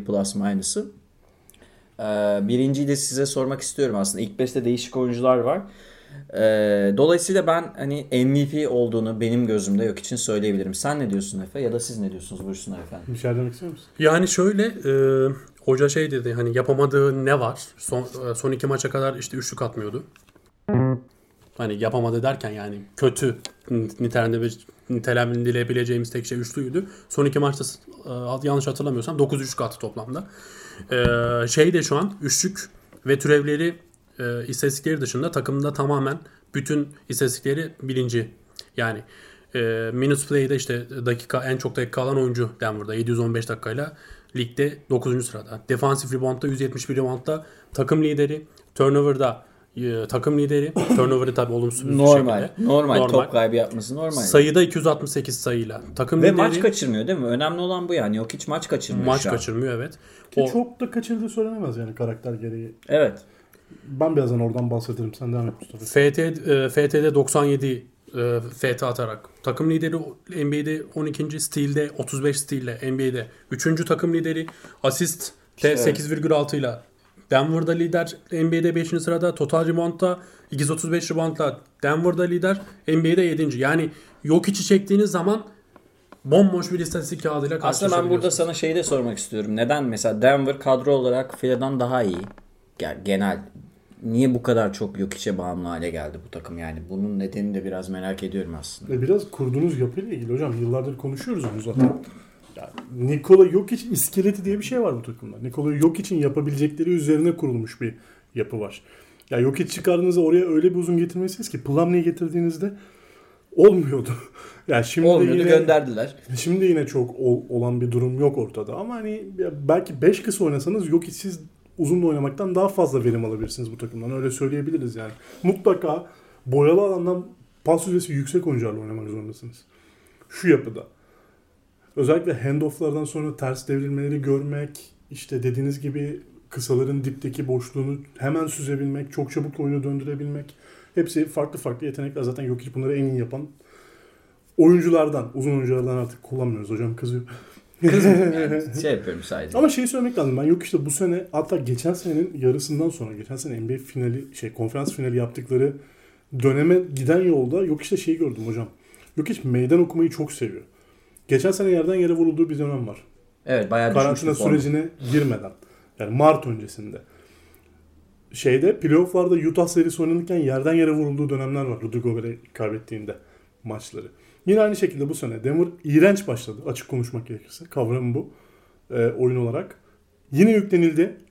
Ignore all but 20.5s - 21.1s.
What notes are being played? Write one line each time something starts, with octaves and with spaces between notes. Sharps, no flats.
G#3
B2
C3